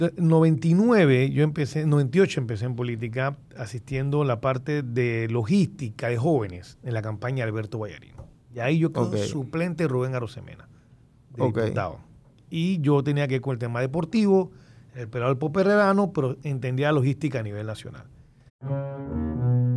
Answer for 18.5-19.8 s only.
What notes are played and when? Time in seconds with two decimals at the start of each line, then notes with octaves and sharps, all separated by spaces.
18.67 C#3
19.09 D#2
19.38 B2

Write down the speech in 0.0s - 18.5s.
99, yo empecé, 98 empecé en política asistiendo la parte de logística de jóvenes en la campaña de Alberto Vallarino. Y ahí yo quedé suplente Rubén Arosemena, de diputado. Y yo tenía que ir con el tema deportivo el del Poperrerano, pero entendía logística a nivel nacional.